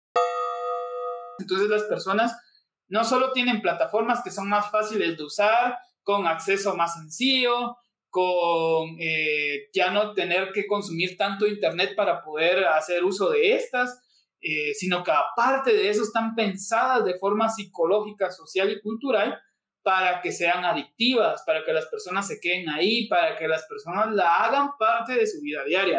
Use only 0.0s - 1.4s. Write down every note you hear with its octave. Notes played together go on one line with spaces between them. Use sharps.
B4 F5 D6 D#6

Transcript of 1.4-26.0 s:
Entonces las personas no solo tienen plataformas que son más fáciles de usar, con acceso más sencillo, con eh, ya no tener que consumir tanto Internet para poder hacer uso de estas, eh, sino que aparte de eso están pensadas de forma psicológica, social y cultural para que sean adictivas, para que las personas se queden ahí, para que las personas la hagan parte de su vida diaria.